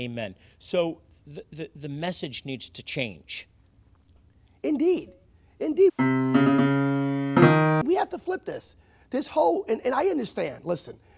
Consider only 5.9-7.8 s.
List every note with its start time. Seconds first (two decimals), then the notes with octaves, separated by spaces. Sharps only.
5.99 C3
6.34 C#3
6.46 C#3
6.58 C#3
7.37 F3
7.42 D#3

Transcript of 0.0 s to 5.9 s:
Amen. So the, the, the message needs to change. Indeed. Indeed.